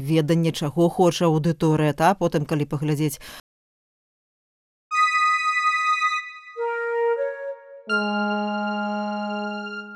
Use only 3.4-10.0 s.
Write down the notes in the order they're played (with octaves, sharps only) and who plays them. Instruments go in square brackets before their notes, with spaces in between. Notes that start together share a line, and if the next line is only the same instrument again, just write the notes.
[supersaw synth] D#6 B6
[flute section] A#4
C#5
[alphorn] G#3 [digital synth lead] F6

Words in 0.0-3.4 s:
веданне, чаго хоча аўдыторыя, та? Потым, калі паглядзець